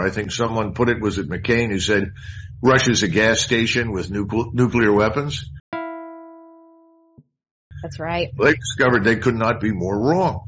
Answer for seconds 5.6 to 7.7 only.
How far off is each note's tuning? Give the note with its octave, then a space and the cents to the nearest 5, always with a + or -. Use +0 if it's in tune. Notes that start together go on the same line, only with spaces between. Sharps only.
E4 +0 F5 +0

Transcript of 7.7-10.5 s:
That's right. They discovered they could not be more wrong.